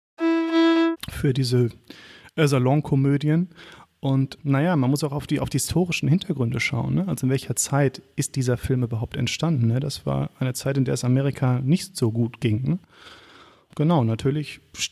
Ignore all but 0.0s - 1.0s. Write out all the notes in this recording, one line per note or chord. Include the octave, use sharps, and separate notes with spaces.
E4
E4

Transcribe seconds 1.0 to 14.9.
Für diese äh, Salonkomödien. Und naja, man muss auch auf die, auf die historischen Hintergründe schauen. Ne? Also in welcher Zeit ist dieser Film überhaupt entstanden? Ne? Das war eine Zeit, in der es Amerika nicht so gut ging. Ne? Genau, natürlich